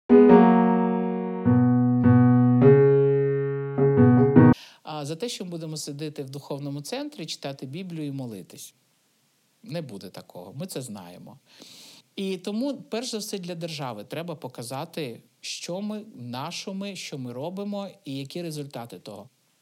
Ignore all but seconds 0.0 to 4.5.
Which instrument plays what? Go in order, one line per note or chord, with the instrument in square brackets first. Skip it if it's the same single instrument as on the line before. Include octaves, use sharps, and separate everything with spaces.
[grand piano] G#3 B3
F#3 A#3
B2
B2
C#3
C#3
B2
C#3
B2 D#3